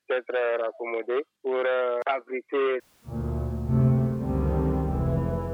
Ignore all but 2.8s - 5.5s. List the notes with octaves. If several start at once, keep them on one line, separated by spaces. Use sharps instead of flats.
D2 A#2
F#1 C3 A3
C#2 F#2 D3 D#3 G3 C4
F1 E3 G#3